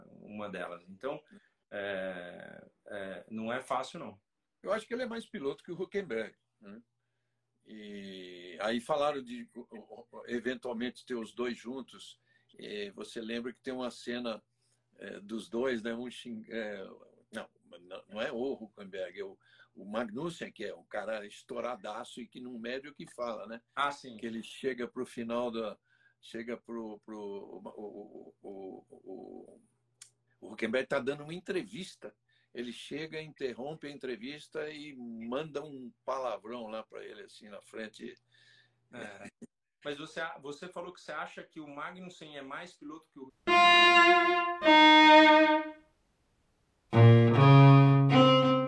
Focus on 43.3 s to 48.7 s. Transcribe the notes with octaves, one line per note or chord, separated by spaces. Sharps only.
F4
D#4
A#2
C#3
C4